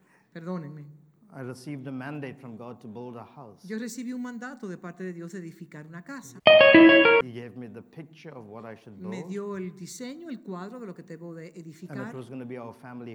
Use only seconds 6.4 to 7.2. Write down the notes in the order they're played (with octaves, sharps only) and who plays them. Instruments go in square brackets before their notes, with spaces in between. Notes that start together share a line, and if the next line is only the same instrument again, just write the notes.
[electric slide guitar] D#5
C#5
E4
C#5
A#4